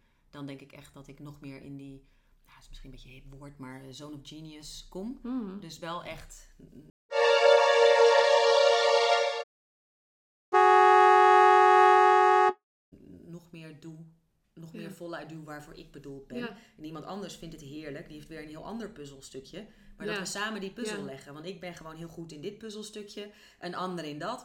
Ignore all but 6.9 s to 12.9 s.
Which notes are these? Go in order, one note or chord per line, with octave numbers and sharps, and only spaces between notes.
A#4 C#5 D5 F5 A5 A#5
F#4 G#4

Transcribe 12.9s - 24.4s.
nog meer doe, nog meer voluit doe waarvoor ik bedoeld ben. En iemand anders vindt het heerlijk, die heeft weer een heel ander puzzelstukje. Maar dat we samen die puzzel leggen. Want ik ben gewoon heel goed in dit puzzelstukje, een ander in dat.